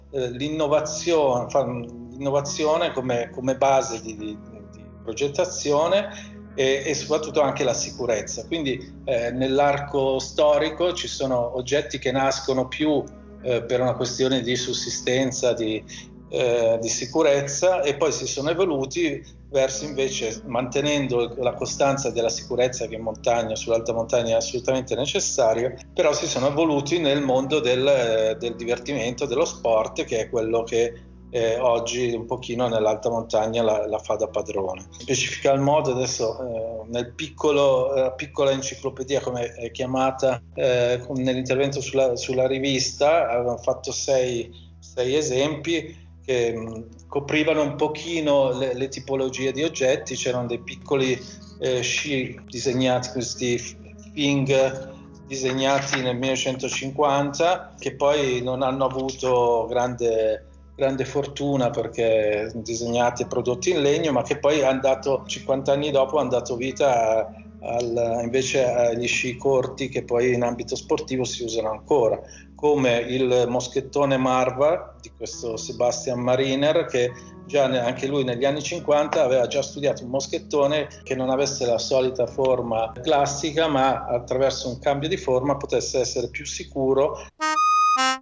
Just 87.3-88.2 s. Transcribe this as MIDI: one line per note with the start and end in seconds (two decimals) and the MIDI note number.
87.41 87.51 63
87.55 87.96 87
87.97 88.11 60